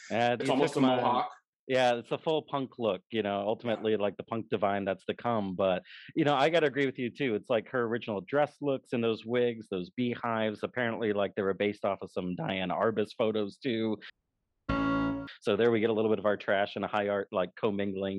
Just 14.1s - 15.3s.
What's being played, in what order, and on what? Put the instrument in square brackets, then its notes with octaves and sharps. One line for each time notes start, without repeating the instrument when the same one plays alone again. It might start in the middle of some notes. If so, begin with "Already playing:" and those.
[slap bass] A1 [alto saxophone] C#4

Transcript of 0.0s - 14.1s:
And It's almost a my- mohawk. Yeah, it's a full punk look, you know, ultimately like the punk divine that's to come. But, you know, I got to agree with you too. It's like her original dress looks and those wigs, those beehives. Apparently, like they were based off of some Diane Arbus photos too.